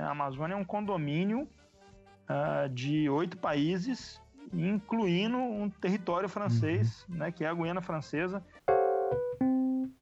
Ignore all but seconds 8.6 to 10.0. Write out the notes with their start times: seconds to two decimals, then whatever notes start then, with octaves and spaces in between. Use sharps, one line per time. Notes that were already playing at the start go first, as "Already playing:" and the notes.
8.68 G4 A4 C5 C#5 F5 F#5
9.11 B4
9.41 C4